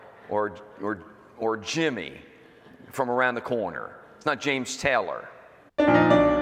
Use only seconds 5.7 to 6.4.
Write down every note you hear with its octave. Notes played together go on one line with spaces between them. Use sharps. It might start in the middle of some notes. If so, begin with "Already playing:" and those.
D4 D5
A#2 F3
D#4 D#5
B1 D4 D5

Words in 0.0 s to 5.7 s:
or or or Jimmy from around the corner. It's not James Taylor,